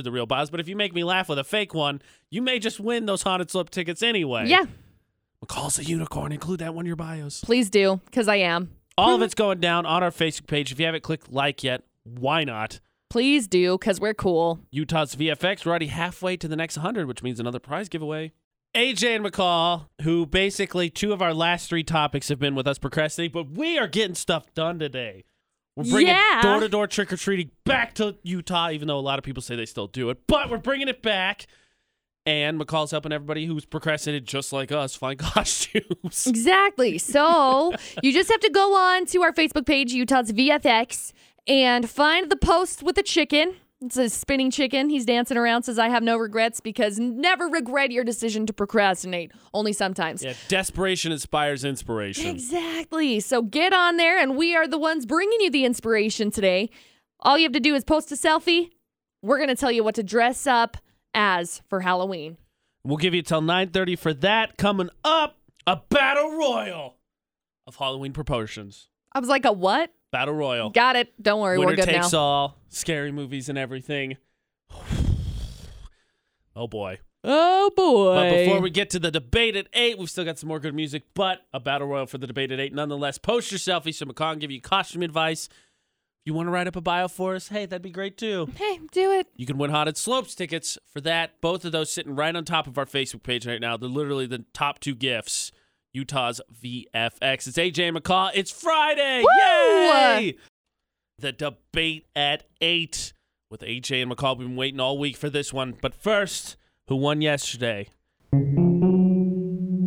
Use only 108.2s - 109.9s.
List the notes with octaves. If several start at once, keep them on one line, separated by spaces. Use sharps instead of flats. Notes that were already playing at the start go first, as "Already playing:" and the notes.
C#3
F3
F#3